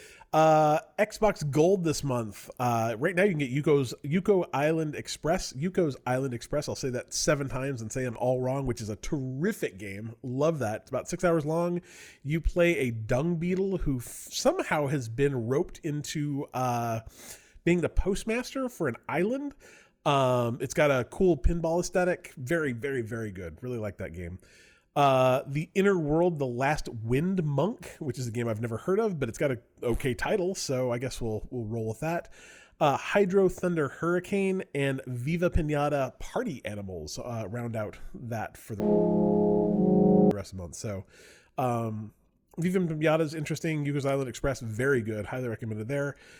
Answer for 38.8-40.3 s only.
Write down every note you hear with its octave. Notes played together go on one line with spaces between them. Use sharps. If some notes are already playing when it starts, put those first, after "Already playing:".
Already playing: G#2 F3 G#3
G#2 D#3 F#3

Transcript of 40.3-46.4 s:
rest of the month. So, um, Viva Pinata is interesting. Yoku's Island Express, very good. Highly recommended there.